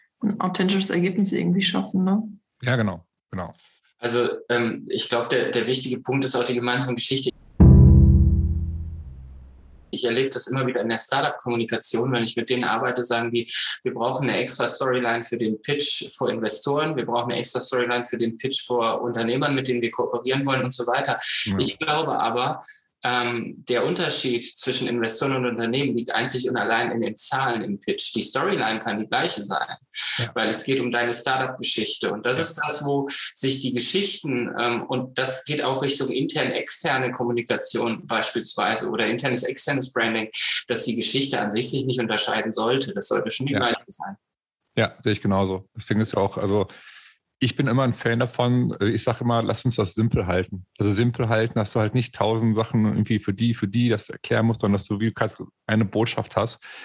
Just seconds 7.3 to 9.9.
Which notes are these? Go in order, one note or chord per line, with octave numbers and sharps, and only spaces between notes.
E1 C2 E3 G3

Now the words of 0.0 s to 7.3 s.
ein authentisches Ergebnis irgendwie schaffen. Ne? Ja, genau, genau. Also ähm, ich glaube, der, der wichtige Punkt ist auch die gemeinsame Geschichte.